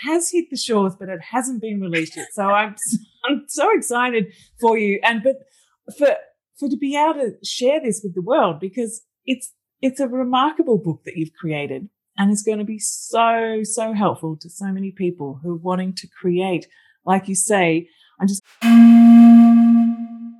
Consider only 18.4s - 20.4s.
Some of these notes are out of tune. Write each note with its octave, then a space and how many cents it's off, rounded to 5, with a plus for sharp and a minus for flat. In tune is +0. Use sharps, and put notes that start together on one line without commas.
A#3 -5